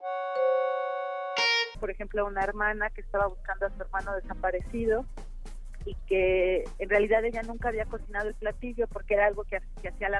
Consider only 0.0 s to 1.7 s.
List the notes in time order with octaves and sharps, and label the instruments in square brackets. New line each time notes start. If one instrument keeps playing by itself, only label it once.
[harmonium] C#5 F#5
[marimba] C5
[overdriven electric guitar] A#4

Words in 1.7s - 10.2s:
por ejemplo, una hermana que estaba buscando a su hermano desaparecido y que en realidad ella nunca había cocinado el platillo porque era algo que, hacía la